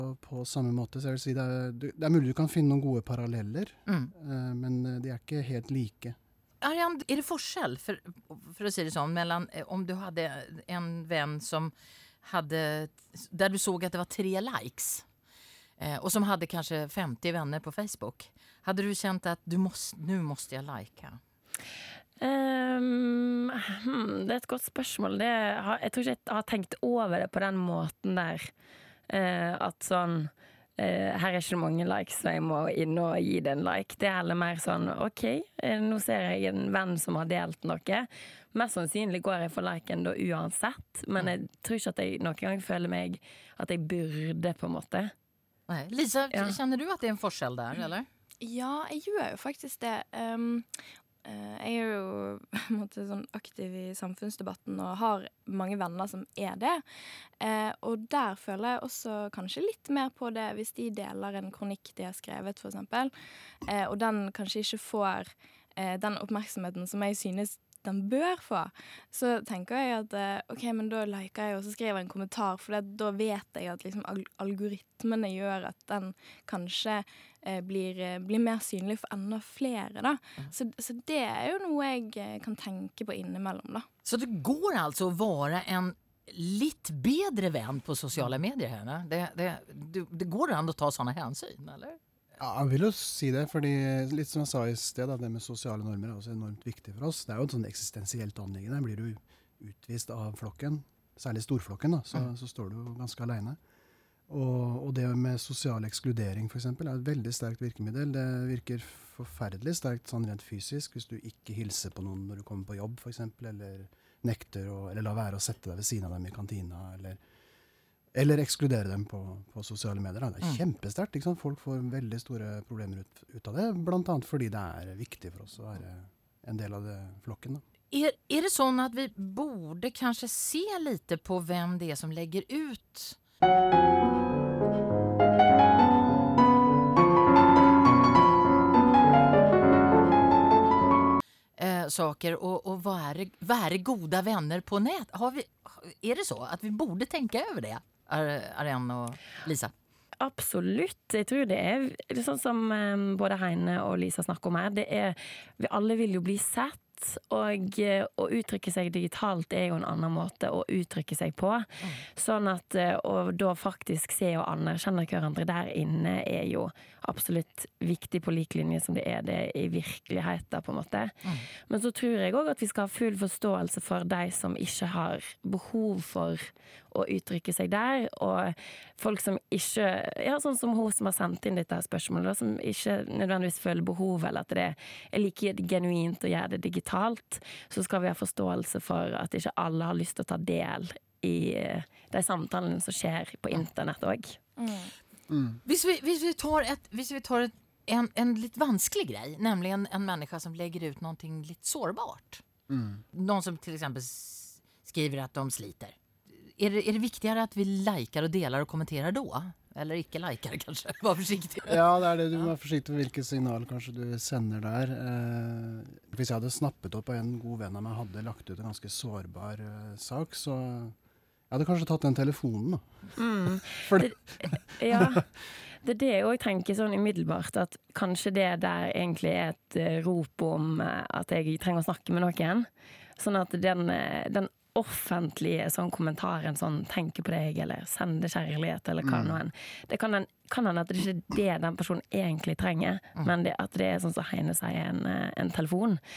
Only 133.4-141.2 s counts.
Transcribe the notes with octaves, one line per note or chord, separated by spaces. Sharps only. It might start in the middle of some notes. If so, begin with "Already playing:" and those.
F#3 F#5
F2 G#5
B3
D3
G#3
G#2
G#3 F5
F#5
F#2
G#5
B3 A5
C#3
B3 B5
D3
F3 C#6
B5
F#2
A5
C#4 B5
B2 C#6
C#6
F3 B5
F#2
B3 A5
G#5
D3
F5
G#3 D5
F#4
F#2
F#4
F3 A4
G#5
F#2
A5
A3 A5
B5
F#2
C#6